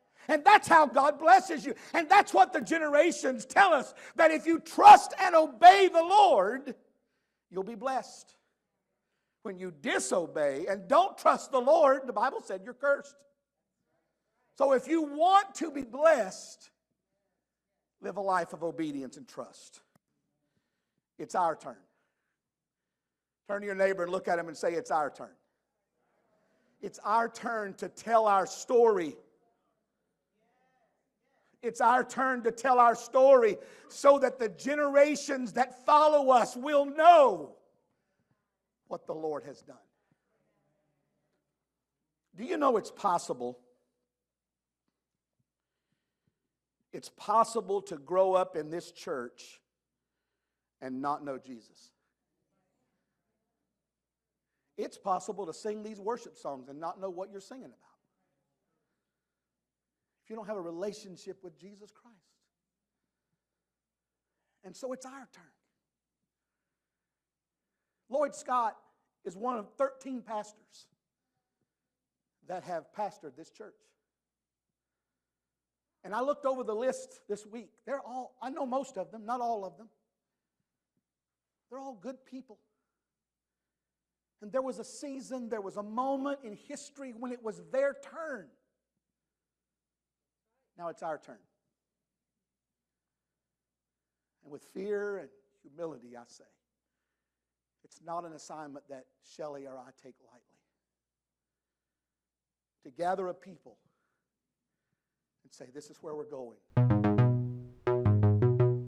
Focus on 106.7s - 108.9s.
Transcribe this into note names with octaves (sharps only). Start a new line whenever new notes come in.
B2
G#2
G#2
B2
B2
G#2
G#2
B2
B2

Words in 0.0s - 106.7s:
And that's how God blesses you. And that's what the generations tell us that if you trust and obey the Lord, you'll be blessed. When you disobey and don't trust the Lord, the Bible said you're cursed. So if you want to be blessed, live a life of obedience and trust. It's our turn. Turn to your neighbor and look at him and say, It's our turn. It's our turn to tell our story. It's our turn to tell our story so that the generations that follow us will know what the Lord has done. Do you know it's possible? It's possible to grow up in this church and not know Jesus. It's possible to sing these worship songs and not know what you're singing about. If you don't have a relationship with Jesus Christ. And so it's our turn. Lloyd Scott is one of 13 pastors that have pastored this church. And I looked over the list this week. They're all, I know most of them, not all of them. They're all good people. And there was a season, there was a moment in history when it was their turn. Now it's our turn. And with fear and humility, I say, it's not an assignment that Shelley or I take lightly. To gather a people and say, This is where we're going.